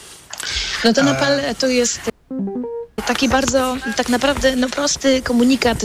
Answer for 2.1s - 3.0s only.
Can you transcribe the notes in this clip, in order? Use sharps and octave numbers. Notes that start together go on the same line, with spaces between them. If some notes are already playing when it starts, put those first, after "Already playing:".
C4
G3
G4
B3
A#4